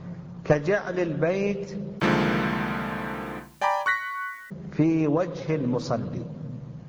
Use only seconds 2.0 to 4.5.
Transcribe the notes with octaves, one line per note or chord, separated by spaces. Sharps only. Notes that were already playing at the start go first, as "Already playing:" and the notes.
C2 D3 D#3 F3 G#3 A#3
D5 G5 G#5 A#5 B5 D6
C#6 F#6 A#6 B6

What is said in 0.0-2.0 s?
كجعل البيت